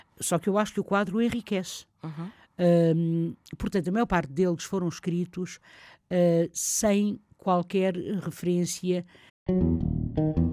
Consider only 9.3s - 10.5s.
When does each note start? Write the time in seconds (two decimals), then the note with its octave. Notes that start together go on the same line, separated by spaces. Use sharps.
9.49 F#3
9.61 E2
9.80 D#1
10.17 D#3
10.37 E2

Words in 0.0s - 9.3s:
Só que eu acho que o quadro enriquece. Uhum. Um, portanto, a maior parte deles foram escritos uh, sem qualquer referência